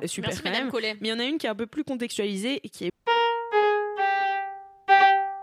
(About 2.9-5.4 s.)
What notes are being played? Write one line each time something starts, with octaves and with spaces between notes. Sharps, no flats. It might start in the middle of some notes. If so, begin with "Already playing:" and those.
A#4
G#4
G4
G4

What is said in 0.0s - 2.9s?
ca- super Merci quand même. Collet. Mais il y en a une qui est un peu plus contextualisée et qui est